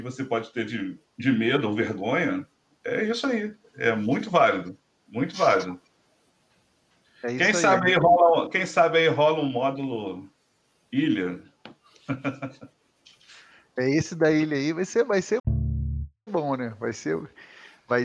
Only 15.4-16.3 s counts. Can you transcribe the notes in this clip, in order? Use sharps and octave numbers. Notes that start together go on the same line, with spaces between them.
D2 A2 C#3 A3